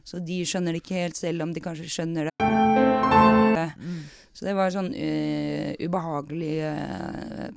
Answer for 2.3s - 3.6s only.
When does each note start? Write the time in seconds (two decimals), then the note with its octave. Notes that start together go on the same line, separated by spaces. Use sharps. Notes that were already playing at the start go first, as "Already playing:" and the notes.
2.40 A3 G5
2.76 C4
3.03 C6
3.11 A3 A5